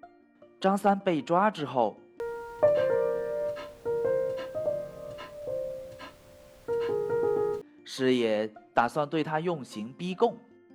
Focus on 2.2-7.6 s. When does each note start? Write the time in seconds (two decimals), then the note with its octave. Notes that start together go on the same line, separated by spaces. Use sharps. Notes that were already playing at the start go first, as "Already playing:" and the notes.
Already playing: A#4
2.63 D5
2.77 C5
2.90 A#4
3.85 A#4
4.05 C5
4.55 D#5
4.66 D5
5.47 C5
6.68 A#4
6.89 G#4
7.10 A#4
7.23 G#4
7.36 G#4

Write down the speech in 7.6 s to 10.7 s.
师爷打算对他用刑逼供，